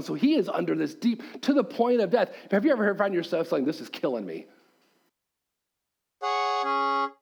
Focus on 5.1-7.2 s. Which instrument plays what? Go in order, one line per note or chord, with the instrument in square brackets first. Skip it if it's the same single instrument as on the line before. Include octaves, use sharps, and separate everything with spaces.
[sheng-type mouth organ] G#4 C#5 F#5
C#4 G#4